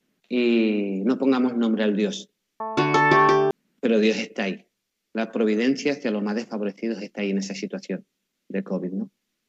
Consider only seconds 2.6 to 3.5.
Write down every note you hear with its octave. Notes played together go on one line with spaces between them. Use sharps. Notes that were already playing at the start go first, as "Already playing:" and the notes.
Already playing: A3
D3 F#4
A4
A3 G4
G4